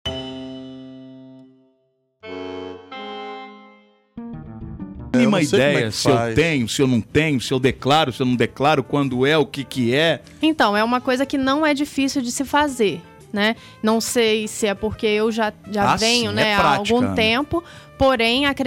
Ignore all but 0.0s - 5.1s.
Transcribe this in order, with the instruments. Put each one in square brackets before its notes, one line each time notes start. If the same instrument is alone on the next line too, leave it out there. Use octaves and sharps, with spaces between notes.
[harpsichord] C3 [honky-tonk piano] F#7
[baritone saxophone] F#2 [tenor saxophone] A3
[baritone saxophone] G#3 [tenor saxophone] C4
[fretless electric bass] A#3
D1 D#3
A2
E1 C#2 A2 E3
F#3 G3 D4
C#2 A#2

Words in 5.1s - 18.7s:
não como é ideia se eu tenho, se eu não tenho, se eu declaro, se eu não declaro, quando é, o que que é. Então, é uma coisa que não é difícil de se fazer, né? Não sei se é porque eu já, já Ah, venho, sim, né, é há prática, algum né? tempo, porém,